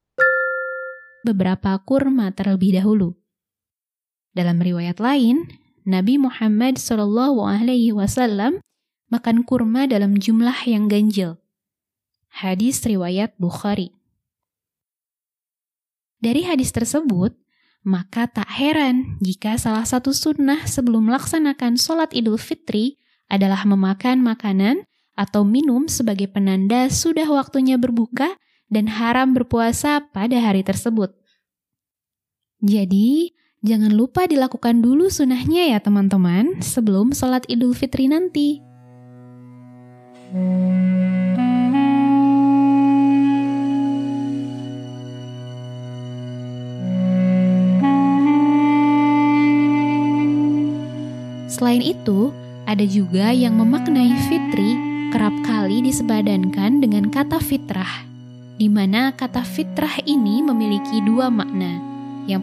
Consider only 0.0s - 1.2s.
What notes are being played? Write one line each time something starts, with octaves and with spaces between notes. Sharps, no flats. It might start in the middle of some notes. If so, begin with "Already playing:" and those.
C5 F6 A6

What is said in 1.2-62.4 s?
beberapa kurma terlebih dahulu. Dalam riwayat lain, Nabi Muhammad Shallallahu Alaihi Wasallam makan kurma dalam jumlah yang ganjil. Hadis riwayat Bukhari. Dari hadis tersebut, maka tak heran jika salah satu sunnah sebelum melaksanakan sholat Idul Fitri adalah memakan makanan atau minum sebagai penanda sudah waktunya berbuka dan haram berpuasa pada hari tersebut. Jadi, jangan lupa dilakukan dulu sunnahnya ya teman-teman sebelum sholat Idul Fitri nanti. Selain itu, ada juga yang memaknai fitri kerap kali disebadankan dengan kata fitrah, di mana kata fitrah ini memiliki dua makna. Yang